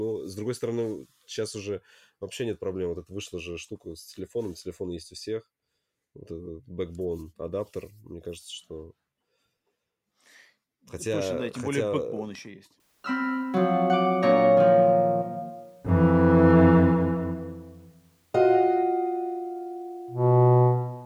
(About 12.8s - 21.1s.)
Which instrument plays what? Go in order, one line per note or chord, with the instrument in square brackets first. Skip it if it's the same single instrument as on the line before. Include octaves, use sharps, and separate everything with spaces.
[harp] C4 B5 E6 F6
F3 F#3
F#5 D6
A#2 D4 C#5 A#5
D#3 F3
[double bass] F2 E3
[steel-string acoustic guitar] F4 F#4 D#5
[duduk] B2